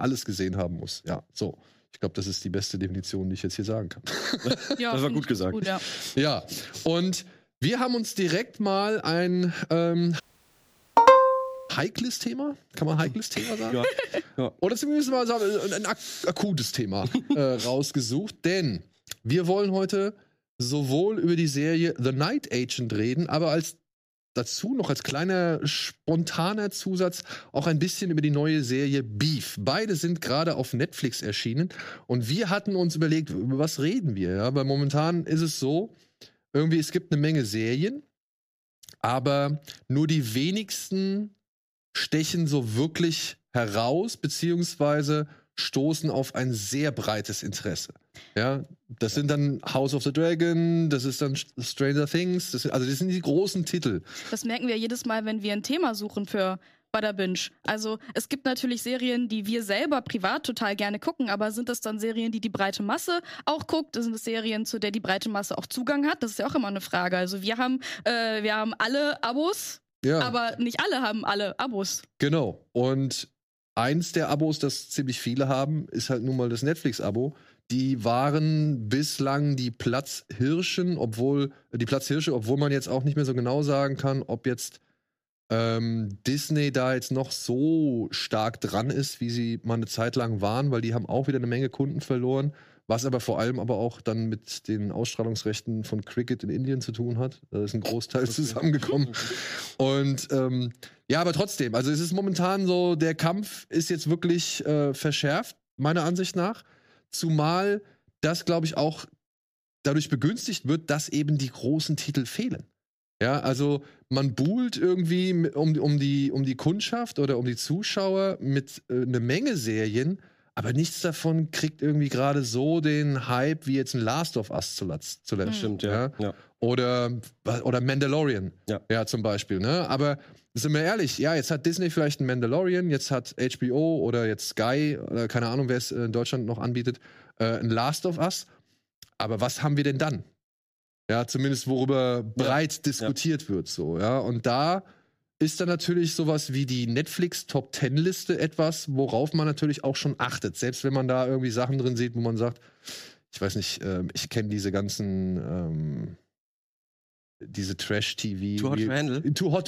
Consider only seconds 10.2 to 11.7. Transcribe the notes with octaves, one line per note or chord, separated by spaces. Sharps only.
A#4
C5